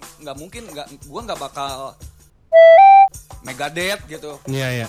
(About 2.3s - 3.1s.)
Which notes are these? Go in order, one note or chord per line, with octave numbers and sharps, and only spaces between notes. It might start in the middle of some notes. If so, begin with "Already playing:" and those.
E5
G5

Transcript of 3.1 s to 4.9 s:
Megadeth gitu Iya, iya.